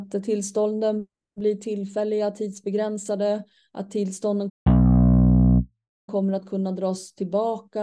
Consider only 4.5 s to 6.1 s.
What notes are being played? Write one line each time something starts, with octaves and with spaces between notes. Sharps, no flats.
B1